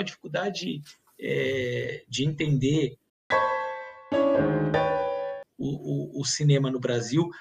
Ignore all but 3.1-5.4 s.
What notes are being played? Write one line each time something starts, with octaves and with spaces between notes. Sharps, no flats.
C5 A5 B5 C#6 G#6 B6
C#4 D4 E4 C#5
D2 D#3 G#3 C5
B4 C#5 G5 A6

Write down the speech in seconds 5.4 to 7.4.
o, o, o, cinema no Brasil,